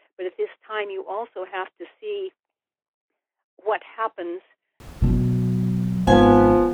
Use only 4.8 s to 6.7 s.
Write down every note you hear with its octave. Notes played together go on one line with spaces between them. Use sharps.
B2 F#3
G#1 F3 B3 G#5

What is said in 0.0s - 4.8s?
But at this time, you also have to see what happens.